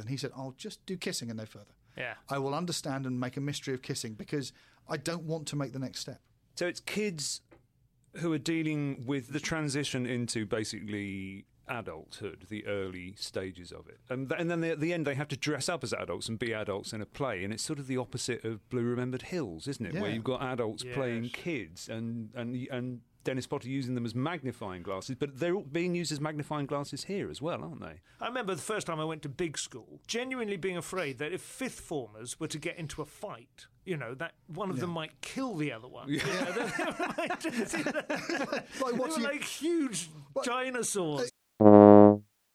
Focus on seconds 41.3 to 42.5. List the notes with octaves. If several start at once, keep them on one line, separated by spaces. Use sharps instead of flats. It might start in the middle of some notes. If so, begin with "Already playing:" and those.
G#2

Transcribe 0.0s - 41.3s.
and he said, "I'll just do kissing and no further. Yeah. I will understand and make a mystery of kissing because I don't want to make the next step." So it's kids who are dealing with the transition into basically adulthood, the early stages of it. And, th- and then they, at the end, they have to dress up as adults and be adults in a play. And it's sort of the opposite of Blue Remembered Hills, isn't it? Where you've got adults Yes. playing kids and, and, and Dennis Potter using them as magnifying glasses. But they're all being used as magnifying glasses here as well, aren't they? I remember the first time I went to big school, genuinely being afraid that if fifth formers were to get into a fight, you know, that one of them might kill the other one. You know, they, might just- they were watching- like huge dinosaurs.